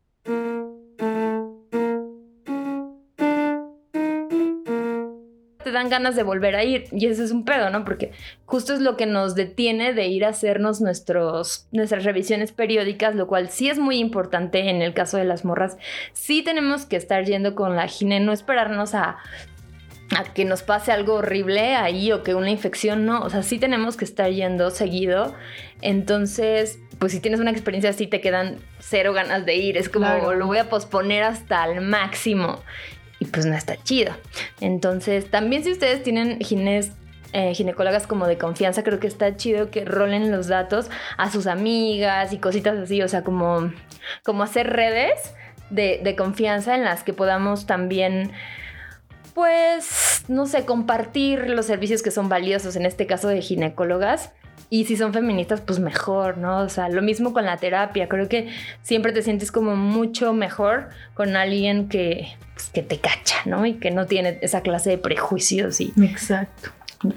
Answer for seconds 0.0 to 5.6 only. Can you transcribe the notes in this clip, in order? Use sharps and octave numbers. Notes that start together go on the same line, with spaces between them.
A#3
A3
A#3
C#4
D4
D#4
E4
A#3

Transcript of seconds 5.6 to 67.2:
te dan ganas de volver a ir. Y ese es un pedo, ¿no? Porque justo es lo que nos detiene de ir a hacernos nuestros, nuestras revisiones periódicas, lo cual sí es muy importante en el caso de las morras. Sí tenemos que estar yendo con la gine, no esperarnos a a que nos pase algo horrible ahí o que una infección no, o sea, sí tenemos que estar yendo seguido. Entonces, pues si tienes una experiencia así te quedan cero ganas de ir, es como Claro. lo voy a posponer hasta el máximo y pues no está chido. Entonces, también si ustedes tienen gines eh, ginecólogas como de confianza, creo que está chido que rolen los datos a sus amigas y cositas así, o sea, como, como hacer redes de, de confianza en las que podamos también pues, no sé, compartir los servicios que son valiosos, en este caso de ginecólogas. Y si son feministas, pues mejor, ¿no? O sea, lo mismo con la terapia. Creo que siempre te sientes como mucho mejor con alguien que, pues, que te cacha, ¿no? Y que no tiene esa clase de prejuicios y... Exacto.